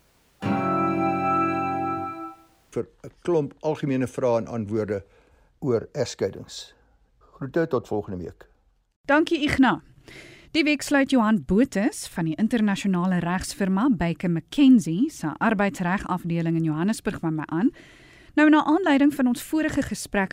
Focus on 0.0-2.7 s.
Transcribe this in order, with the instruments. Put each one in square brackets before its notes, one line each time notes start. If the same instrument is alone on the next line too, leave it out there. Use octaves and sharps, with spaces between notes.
[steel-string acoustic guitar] G2 C#3 F#3 [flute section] E4 G5 E6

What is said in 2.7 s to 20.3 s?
vir 'n klomp algemene vrae en antwoorde oor egskeidings. Groete tot volgende week. Dankie Ignas. Die week sluit Johan Botus van die internasionale regsfirma Baker McKenzie se arbeidsreg afdeling in Johannesburg by my aan. Nou na aanleiding van ons vorige gesprek